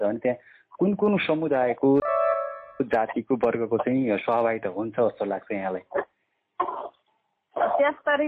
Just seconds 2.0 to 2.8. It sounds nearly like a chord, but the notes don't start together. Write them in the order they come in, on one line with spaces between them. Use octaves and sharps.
D5 E5 C#5